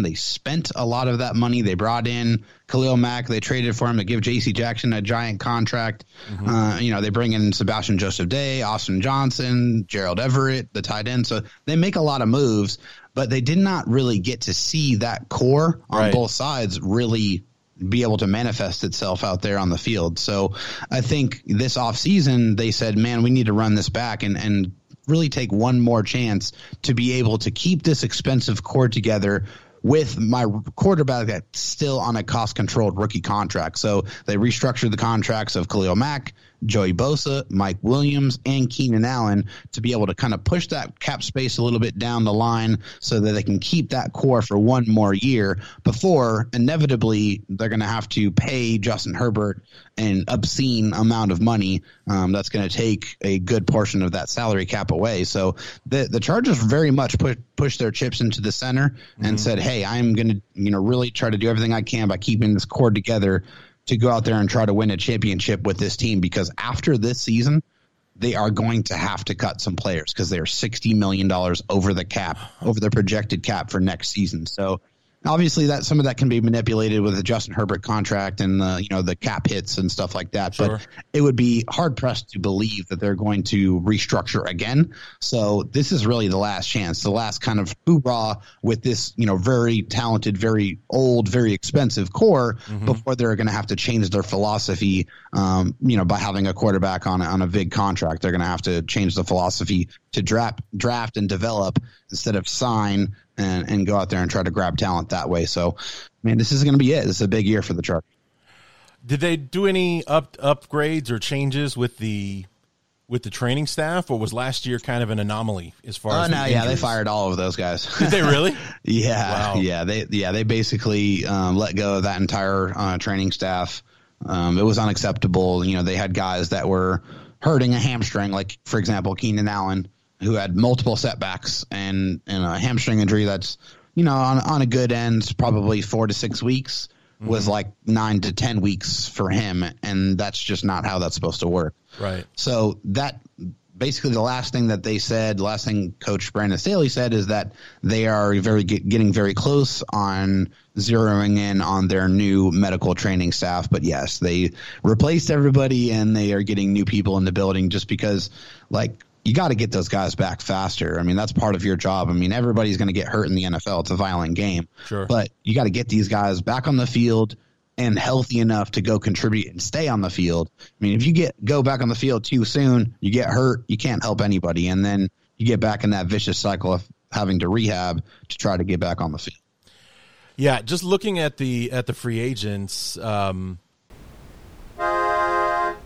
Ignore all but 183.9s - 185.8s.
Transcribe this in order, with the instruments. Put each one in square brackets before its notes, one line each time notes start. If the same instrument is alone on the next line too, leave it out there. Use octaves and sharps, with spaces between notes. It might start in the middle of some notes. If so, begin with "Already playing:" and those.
[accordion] F4 G#4 C5 D#5 F5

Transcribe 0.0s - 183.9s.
They spent a lot of that money. They brought in Khalil Mack. They traded for him to give J.C. Jackson a giant contract. Uh, you know, they bring in Sebastian Joseph Day, Austin Johnson, Gerald Everett, the tight end. So they make a lot of moves, but they did not really get to see that core on Right. both sides really be able to manifest itself out there on the field. So I think this offseason they said, man, we need to run this back and, and really take one more chance to be able to keep this expensive core together with my quarterback that's still on a cost controlled rookie contract. So they restructured the contracts of Khalil Mack, Joey Bosa, Mike Williams, and Keenan Allen to be able to kind of push that cap space a little bit down the line so that they can keep that core for one more year before inevitably they're going to have to pay Justin Herbert an obscene amount of money um, that's going to take a good portion of that salary cap away. So the the Chargers very much put pushed their chips into the center and said, "Hey, I'm going to you know really try to do everything I can by keeping this core together to go out there and try to win a championship with this team because after this season." They are going to have to cut some players because they are sixty million dollars over the cap, over the projected cap for next season. So obviously that some of that can be manipulated with the Justin Herbert contract and the you know the cap hits and stuff like that. Sure. But it would be hard pressed to believe that they're going to restructure again. So this is really the last chance, the last kind of hoorah with this you know very talented, very old, very expensive core before they're going to have to change their philosophy. Um, you know by having a quarterback on on a big contract, they're going to have to change the philosophy to draft draft and develop instead of sign and, and go out there and try to grab talent that way. So, man, this is going to be it. This is a big year for the Chargers. Did they do any up upgrades or changes with the with the training staff, or was last year kind of an anomaly as far Oh as? the no, yeah, they fired all of those guys. Did they really? yeah, Wow. yeah, they yeah they basically um, let go of that entire uh, training staff. Um, it was unacceptable. You know, they had guys that were hurting a hamstring, like for example, Keenan Allen, who had multiple setbacks and and a hamstring injury that's you know on on a good end, probably four to six weeks. Mm-hmm. Was like nine to ten weeks for him, and that's just not how that's supposed to work. Right. So that basically the last thing that they said, last thing Coach Brandon Staley said is that they are very get, getting very close on zeroing in on their new medical training staff. But yes, they replaced everybody and they are getting new people in the building just because like you got to get those guys back faster. I mean, that's part of your job. I mean, everybody's going to get hurt in the NFL. It's a violent game. Sure. But you got to get these guys back on the field and healthy enough to go contribute and stay on the field. I mean, if you get go back on the field too soon, you get hurt, you can't help anybody, and then you get back in that vicious cycle of having to rehab to try to get back on the field. Yeah, just looking at the at the free agents, um,